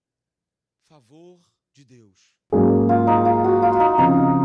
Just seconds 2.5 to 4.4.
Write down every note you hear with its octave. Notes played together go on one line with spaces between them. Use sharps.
G#2 F#3 A#3 C#4 G#4
F4
D#4
F4
F#4
F4
D#4
C#3 F3 C4 D#4